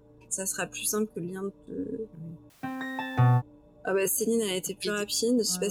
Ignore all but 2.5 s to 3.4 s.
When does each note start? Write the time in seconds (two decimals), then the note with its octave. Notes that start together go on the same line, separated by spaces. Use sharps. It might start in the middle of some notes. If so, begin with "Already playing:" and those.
2.63 C4
2.81 A#6
2.99 A5
3.17 B2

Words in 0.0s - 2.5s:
Ça sera plus simple que le lien de.